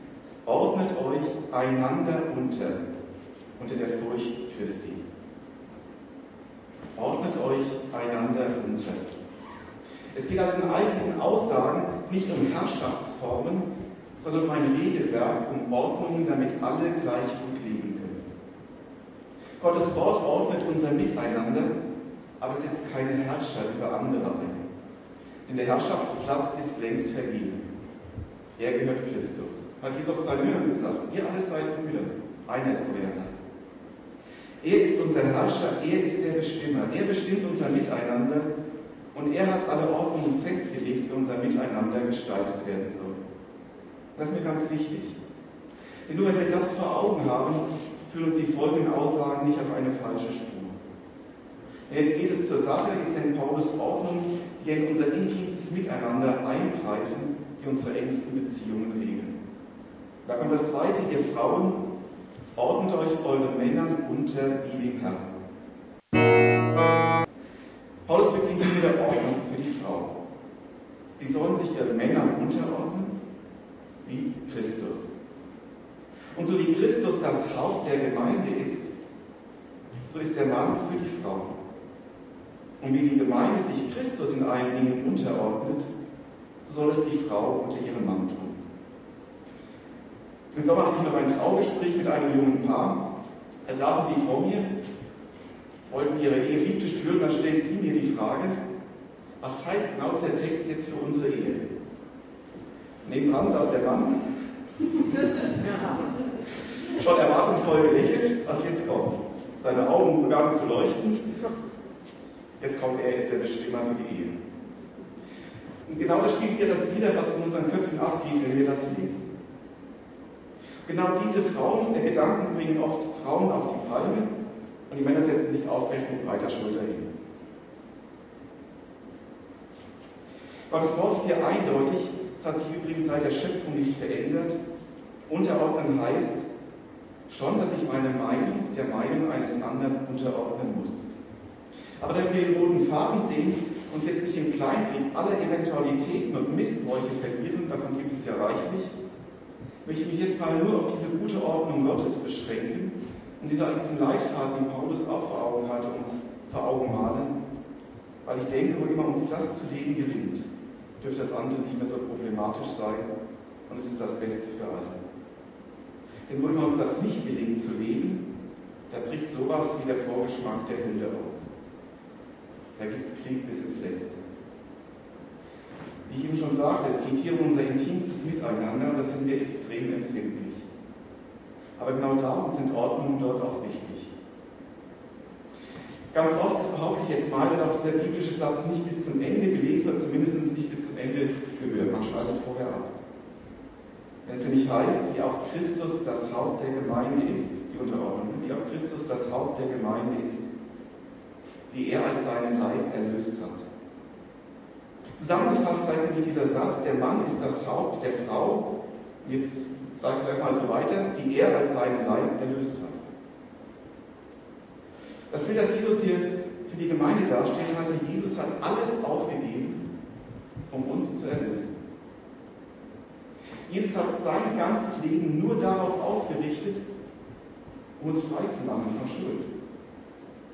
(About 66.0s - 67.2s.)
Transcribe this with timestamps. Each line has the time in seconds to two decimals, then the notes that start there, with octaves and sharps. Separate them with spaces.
66.13 F#2 A#2 F#3 A#3 D#4
66.75 E3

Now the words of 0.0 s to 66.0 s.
ordnet euch einander unter unter der Furcht Christi. Ordnet euch einander unter. Es geht also in all diesen Aussagen nicht um Herrschaftsformen, sondern um ein Regelwerk, um Ordnungen, damit alle gleich gut. Gottes Wort ordnet unser Miteinander, aber setzt keine Herrscher über andere ein. Denn der Herrschaftsplatz ist längst vergeben. Er gehört Christus. Hat Jesus auf seinen Jüngern gesagt, ihr alle seid Brüder, einer ist euer. Er ist unser Herrscher, er ist der Bestimmer, er bestimmt unser Miteinander und er hat alle Ordnungen festgelegt, wie unser Miteinander gestaltet werden soll. Das ist mir ganz wichtig. Denn nur wenn wir das vor Augen haben, führen uns die folgenden Aussagen nicht auf eine falsche Spur. Jetzt geht es zur Sache, jetzt nennt Paulus Ordnung, die in unser intimstes Miteinander eingreifen, die unsere engsten Beziehungen regeln. Da kommt das zweite, ihr Frauen, ordnet euch eure Männer unter wie dem Herrn.